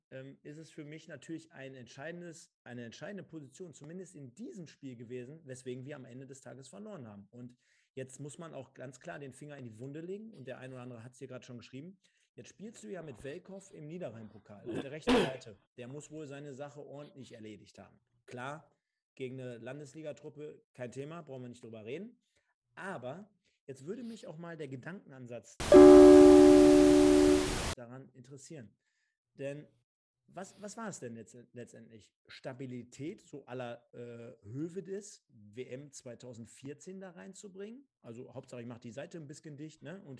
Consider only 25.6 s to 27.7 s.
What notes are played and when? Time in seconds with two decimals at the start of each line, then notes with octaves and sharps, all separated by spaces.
25.72 D4 F#4 D5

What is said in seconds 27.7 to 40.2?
daran interessieren. Denn was, was war es denn letzt, letztendlich? Stabilität, so aller äh, Hövedes WM 2014 da reinzubringen? Also Hauptsache, ich mache die Seite ein bisschen dicht ne? und